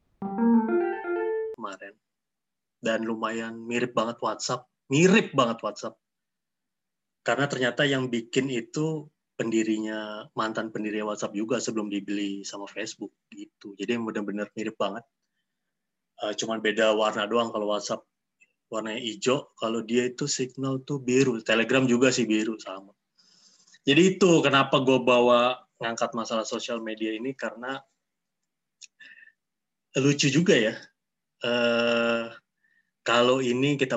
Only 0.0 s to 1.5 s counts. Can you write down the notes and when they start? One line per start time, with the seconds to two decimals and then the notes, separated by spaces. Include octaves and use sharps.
0.22 G3
0.38 A#3
0.54 A3
0.69 F4
0.81 G4
0.93 A4
1.04 F4
1.16 A4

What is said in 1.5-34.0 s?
kemarin. Dan lumayan mirip banget WhatsApp. Mirip banget WhatsApp. Karena ternyata yang bikin itu pendirinya, mantan pendiri WhatsApp juga sebelum dibeli sama Facebook gitu. Jadi yang benar-benar mirip banget. Eh, cuman beda warna doang kalau WhatsApp warnanya hijau, kalau dia itu Signal tuh biru. Telegram juga sih biru sama. Jadi itu kenapa gue bawa ngangkat masalah sosial media ini karena lucu juga ya. Eh kalau ini kita